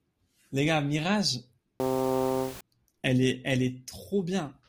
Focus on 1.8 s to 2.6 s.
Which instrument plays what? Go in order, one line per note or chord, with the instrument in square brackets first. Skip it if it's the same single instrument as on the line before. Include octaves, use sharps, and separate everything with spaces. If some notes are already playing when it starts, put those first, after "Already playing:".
Already playing: [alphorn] C3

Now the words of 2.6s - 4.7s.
elle est, elle est trop bien.